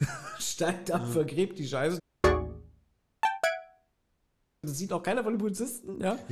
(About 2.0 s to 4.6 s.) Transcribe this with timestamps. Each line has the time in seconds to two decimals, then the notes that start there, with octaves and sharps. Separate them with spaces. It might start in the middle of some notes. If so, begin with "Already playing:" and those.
2.24 A1 D#2 F#4 G#4 D5 C#6
3.23 G5 A5
3.43 E5 F#5 F#6 G#6 D7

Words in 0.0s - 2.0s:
Steigt ab, vergräbt die Scheiße.